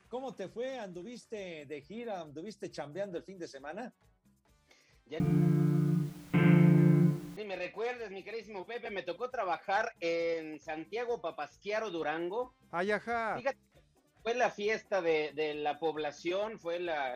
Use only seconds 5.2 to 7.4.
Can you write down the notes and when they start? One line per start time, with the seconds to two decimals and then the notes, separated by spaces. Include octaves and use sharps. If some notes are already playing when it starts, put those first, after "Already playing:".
Already playing: D3 F3
6.34 D3 F3